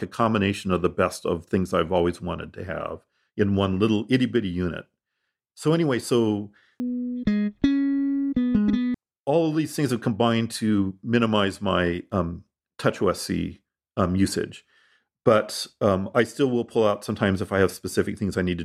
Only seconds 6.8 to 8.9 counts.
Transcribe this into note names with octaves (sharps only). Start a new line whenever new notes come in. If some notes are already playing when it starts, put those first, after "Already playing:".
Already playing: B3
G#3
C#4
B3
G#3
C#4
B3